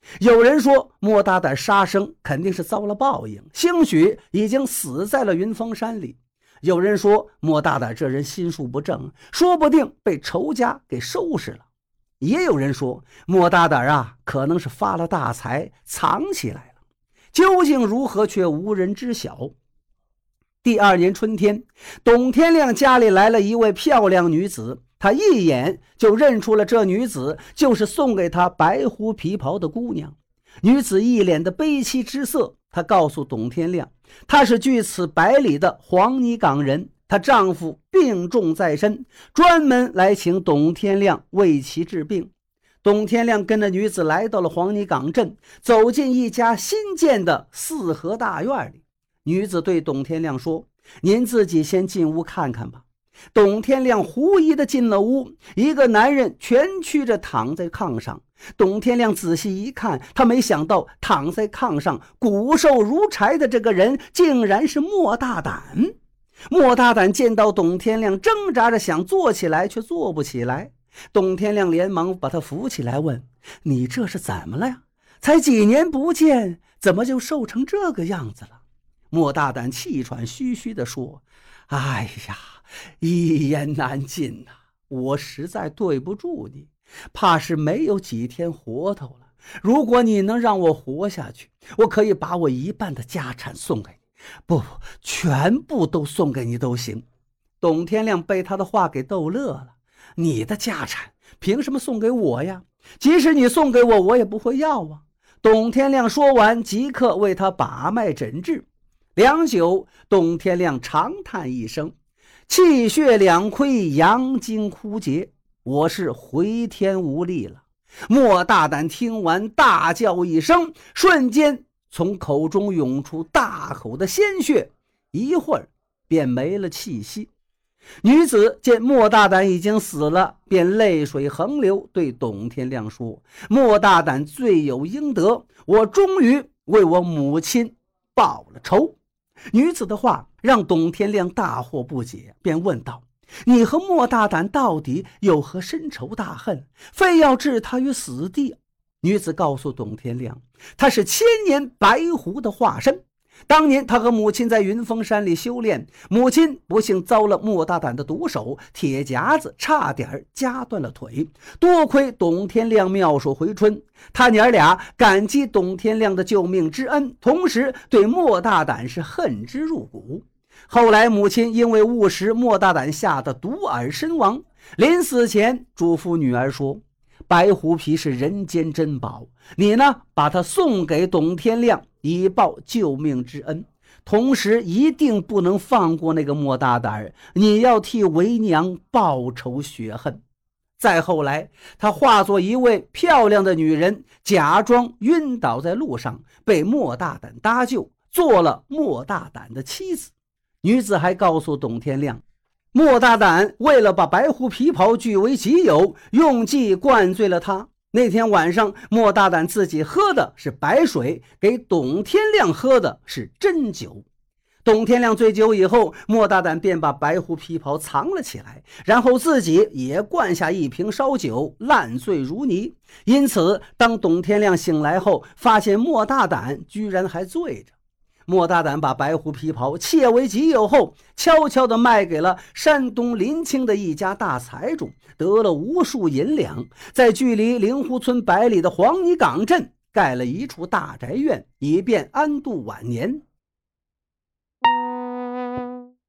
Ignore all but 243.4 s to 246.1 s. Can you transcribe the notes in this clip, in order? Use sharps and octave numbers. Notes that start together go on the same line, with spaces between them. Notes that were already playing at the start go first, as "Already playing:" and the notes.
B3 A#5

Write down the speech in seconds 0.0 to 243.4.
有人说莫大胆杀生肯定是遭了报应，兴许已经死在了云峰山里。有人说莫大胆这人心术不正，说不定被仇家给收拾了。也有人说莫大胆啊，可能是发了大财藏起来了。究竟如何，却无人知晓。第二年春天，董天亮家里来了一位漂亮女子。他一眼就认出了这女子就是送给他白狐皮袍的姑娘。女子一脸的悲戚之色，她告诉董天亮，她是距此百里的黄泥岗人，她丈夫病重在身，专门来请董天亮为其治病。董天亮跟着女子来到了黄泥岗镇，走进一家新建的四合大院里。女子对董天亮说：“您自己先进屋看看吧。”董天亮狐疑的进了屋，一个男人蜷曲着躺在炕上。董天亮仔细一看，他没想到躺在炕上骨瘦如柴的这个人，竟然是莫大胆。莫大胆见到董天亮，挣扎着想坐起来，却坐不起来。董天亮连忙把他扶起来，问：“你这是怎么了呀？才几年不见，怎么就瘦成这个样子了？”莫大胆气喘吁吁地说：“哎呀，一言难尽呐！我实在对不住你。”怕是没有几天活头了。如果你能让我活下去，我可以把我一半的家产送给你，不，全部都送给你都行。董天亮被他的话给逗乐了。你的家产凭什么送给我呀？即使你送给我，我也不会要啊。董天亮说完，即刻为他把脉诊治。良久，董天亮长叹一声，气血两亏，阳精枯竭。我是回天无力了。莫大胆听完，大叫一声，瞬间从口中涌出大口的鲜血，一会儿便没了气息。女子见莫大胆已经死了，便泪水横流，对董天亮说：“莫大胆罪有应得，我终于为我母亲报了仇。”女子的话让董天亮大惑不解，便问道。你和莫大胆到底有何深仇大恨，非要置他于死地？女子告诉董天亮，她是千年白狐的化身。当年她和母亲在云峰山里修炼，母亲不幸遭了莫大胆的毒手，铁夹子差点夹断了腿。多亏董天亮妙手回春，他娘俩感激董天亮的救命之恩，同时对莫大胆是恨之入骨。后来，母亲因为误食莫大胆下的毒饵身亡。临死前，嘱咐女儿说：“白狐皮是人间珍宝，你呢，把它送给董天亮，以报救命之恩。同时，一定不能放过那个莫大胆，你要替为娘报仇雪恨。”再后来，她化作一位漂亮的女人，假装晕倒在路上，被莫大胆搭救，做了莫大胆的妻子。女子还告诉董天亮，莫大胆为了把白狐皮袍据为己有，用计灌醉了他。那天晚上，莫大胆自己喝的是白水，给董天亮喝的是真酒。董天亮醉酒以后，莫大胆便把白狐皮袍藏了起来，然后自己也灌下一瓶烧酒，烂醉如泥。因此，当董天亮醒来后，发现莫大胆居然还醉着。莫大胆把白狐皮袍窃为己有后，悄悄地卖给了山东临清的一家大财主，得了无数银两，在距离灵湖村百里的黄泥岗镇盖了一处大宅院，以便安度晚年。